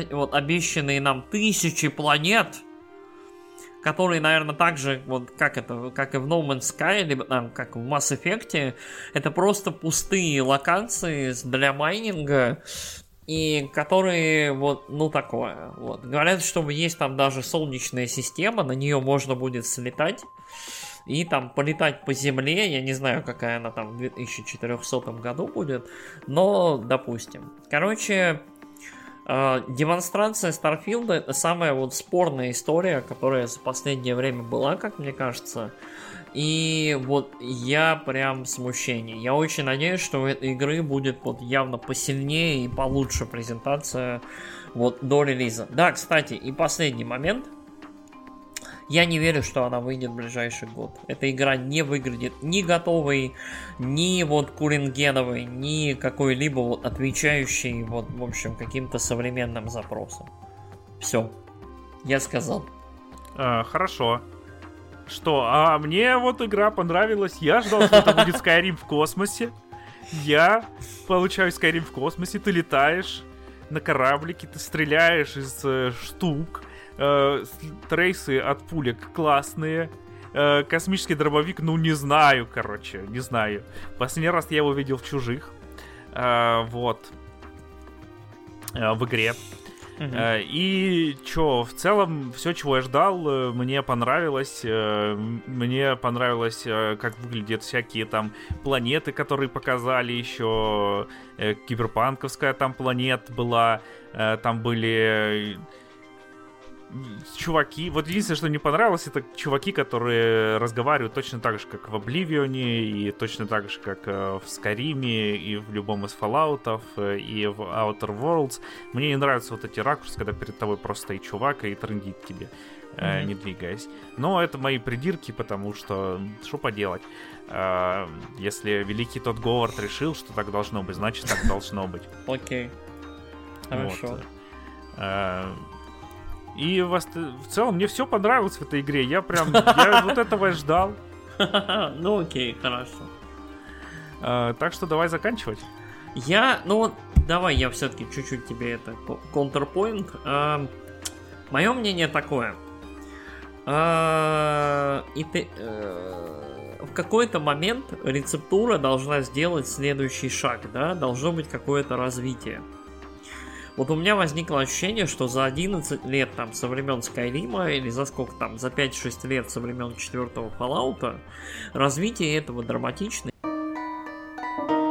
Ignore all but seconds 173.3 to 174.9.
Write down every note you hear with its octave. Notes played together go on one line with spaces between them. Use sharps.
D#4 D5
F#5 B5
D5
F#5
B5
D4
D#4 A#4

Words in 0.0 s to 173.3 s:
эти вот обещанные нам тысячи планет, который, наверное, также, вот как это, как и в No Man's Sky, либо там, как в Mass Effect, это просто пустые локации для майнинга, и которые вот, ну такое, вот. Говорят, что есть там даже солнечная система, на нее можно будет слетать, и там полетать по земле, я не знаю, какая она там в 2400 году будет, но допустим. Короче, демонстрация Старфилда это самая вот спорная история, которая за последнее время была, как мне кажется. И вот я прям в смущении. Я очень надеюсь, что у этой игры будет вот явно посильнее и получше презентация вот до релиза. Да, кстати, и последний момент. Я не верю, что она выйдет в ближайший год. Эта игра не выглядит ни готовой, ни вот курингеновой, ни какой-либо вот отвечающей вот, в общем, каким-то современным запросам. Все. Я сказал. А, хорошо. Что? А мне вот игра понравилась. Я ждал, что это будет Skyrim в космосе. Я получаю Skyrim в космосе, ты летаешь на кораблике, ты стреляешь из э, штук, э, трейсы от пулек классные, э, космический дробовик, ну не знаю, короче, не знаю. Последний раз я его видел в чужих, э, вот, э, в игре. Uh-huh. И чё, в целом, все, чего я ждал, мне понравилось. Мне понравилось, как выглядят всякие там планеты, которые показали еще. Киберпанковская там планет была. Там были чуваки. Вот единственное, что не понравилось, это чуваки, которые разговаривают точно так же, как в Обливионе, и точно так же, как э, в Скариме, и в любом из Fallout, э, и в Outer Worlds. Мне не нравятся вот эти ракурсы, когда перед тобой просто стоит чувак и трендит тебе, mm-hmm. не двигаясь. Но это мои придирки, потому что что поделать. Если великий тот Говард решил, что так должно быть, значит так должно быть. Окей. Хорошо. И в, в целом мне все понравилось в этой игре. Я прям, я вот этого ждал. Ну окей, хорошо. А, так что давай заканчивать. Я, ну давай я все-таки чуть-чуть тебе это контрпоинт. А, мое мнение такое. А, и ты, э, в какой-то момент рецептура должна сделать следующий шаг, да, должно быть какое-то развитие. Вот у меня возникло ощущение, что за 11 лет там со времен Скайрима или за сколько там, за 5-6 лет со времен четвертого Fallout развитие этого драматично